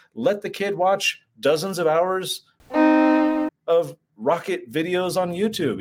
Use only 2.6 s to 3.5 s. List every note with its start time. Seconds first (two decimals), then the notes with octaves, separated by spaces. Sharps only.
2.72 C4 D#4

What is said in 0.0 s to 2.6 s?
let the kid watch dozens of hours